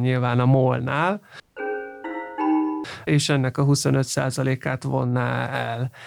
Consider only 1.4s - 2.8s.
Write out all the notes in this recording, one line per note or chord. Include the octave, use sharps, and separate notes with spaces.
C#4 G#4 A#4 C5
E4 C5 F5 E6
D#4 G4 A#4 G5 B5